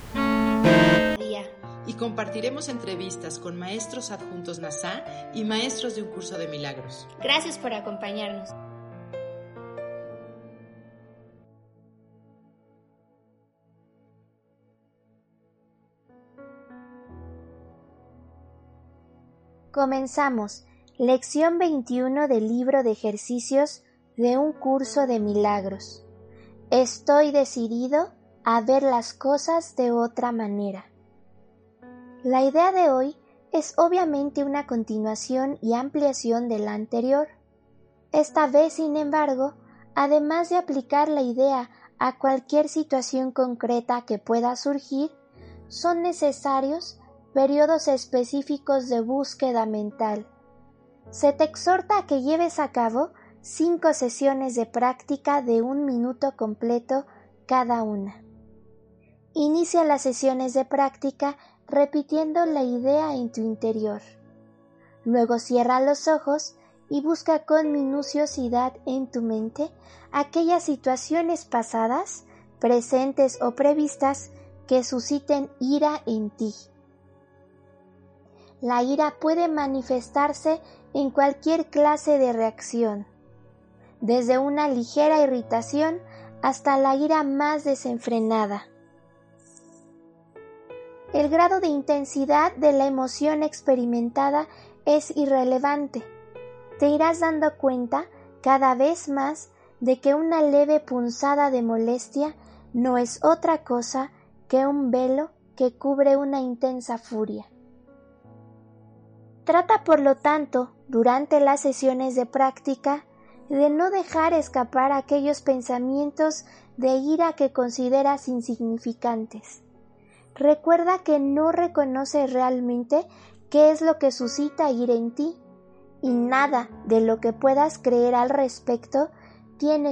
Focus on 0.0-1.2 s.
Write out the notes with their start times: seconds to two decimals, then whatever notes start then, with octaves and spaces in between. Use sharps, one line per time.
0.15 A3 C#4
0.64 D#3 F3 D#4 E4 C5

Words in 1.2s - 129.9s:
día. Y compartiremos entrevistas con maestros adjuntos NASA y maestros de un curso de milagros. Gracias por acompañarnos. Comenzamos. Lección 21 del libro de ejercicios de un curso de milagros. Estoy decidido a ver las cosas de otra manera. La idea de hoy es obviamente una continuación y ampliación de la anterior. Esta vez, sin embargo, además de aplicar la idea a cualquier situación concreta que pueda surgir, son necesarios periodos específicos de búsqueda mental. Se te exhorta a que lleves a cabo cinco sesiones de práctica de un minuto completo cada una. Inicia las sesiones de práctica repitiendo la idea en tu interior. Luego cierra los ojos y busca con minuciosidad en tu mente aquellas situaciones pasadas, presentes o previstas que susciten ira en ti. La ira puede manifestarse en cualquier clase de reacción, desde una ligera irritación hasta la ira más desenfrenada. El grado de intensidad de la emoción experimentada es irrelevante. Te irás dando cuenta cada vez más de que una leve punzada de molestia no es otra cosa que un velo que cubre una intensa furia. Trata, por lo tanto, durante las sesiones de práctica, de no dejar escapar aquellos pensamientos de ira que consideras insignificantes. Recuerda que no reconoces realmente qué es lo que suscita ira en ti, y nada de lo que puedas creer al respecto tiene